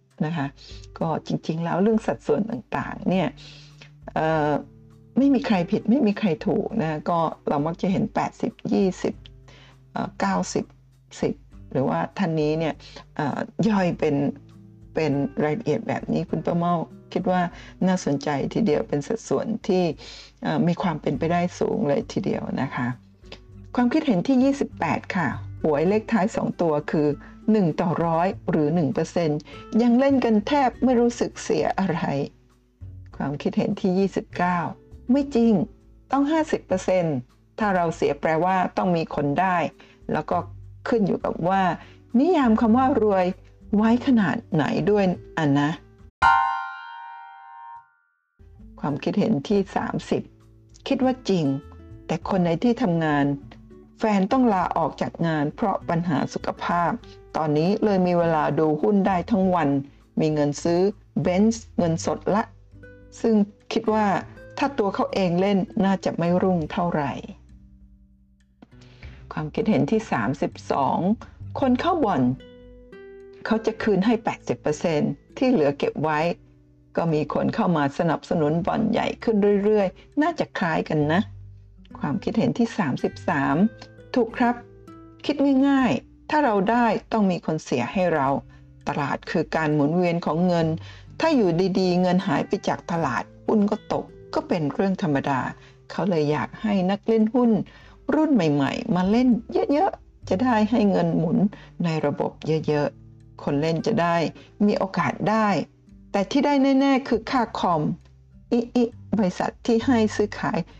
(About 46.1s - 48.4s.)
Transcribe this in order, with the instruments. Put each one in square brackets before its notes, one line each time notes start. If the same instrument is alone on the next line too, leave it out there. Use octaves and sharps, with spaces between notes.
[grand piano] G5 A5 A#5 C6 F6 F#6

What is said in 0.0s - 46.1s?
นะคะก็จริงๆแล้วเรื่องสัดส่วนต่างๆเนี่ย ไม่มีใครผิดไม่มีใครถูกนะก็เรามักจะเห็น 80 20 90 10 หรือว่าท่านนี้เนี่ย ย่อยเป็นเป็นรายละเอียดแบบนี้คุณประเมาคิดว่าน่าสนใจทีเดียวเป็นสัดส่วนที่มีความเป็นไปได้สูงเลยทีเดียวนะคะ ความคิดเห็นที่ 28 ค่ะ หวยเลขท้าย 2 ตัวคือ 1 ต่อร้อยหรือ 1%ยังเล่นกันแทบไม่รู้สึกเสียอะไร ความคิดเห็นที่ 29 ไม่จริง ต้อง 50%ถ้าเราเสียแปลว่าต้องมีคนได้ แล้วก็ขึ้นอยู่กับว่านิยามคำว่ารวยไว้ขนาดไหนด้วยอันนะ